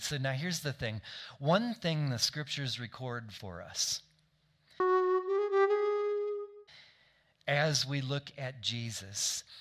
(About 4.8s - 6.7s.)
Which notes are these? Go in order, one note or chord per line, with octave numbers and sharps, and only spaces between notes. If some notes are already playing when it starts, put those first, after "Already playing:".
Already playing: F#4
G4
G#4
G4
G#4